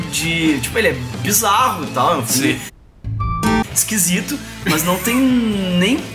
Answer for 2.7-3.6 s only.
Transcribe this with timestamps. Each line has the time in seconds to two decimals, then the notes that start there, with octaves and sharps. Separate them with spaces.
3.04 A1
3.20 A1 E3 D6
3.43 A3 D#4 G4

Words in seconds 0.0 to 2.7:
de- tipo, ele é bizarro e tal, é um filme Sim.